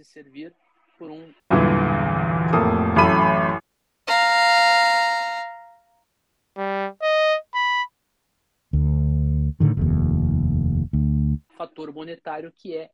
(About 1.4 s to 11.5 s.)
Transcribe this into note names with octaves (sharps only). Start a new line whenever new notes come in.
B1 E2 G2 A#2 D3 E3
F1 A2 A#3 A4 D#6
A1 F#2 A2 A4 B5 D#7
F5 A#5
G3
D#5
B5
D2
A2 D3 D#3
F1 D#2
D2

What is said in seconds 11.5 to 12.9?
fator monetário que é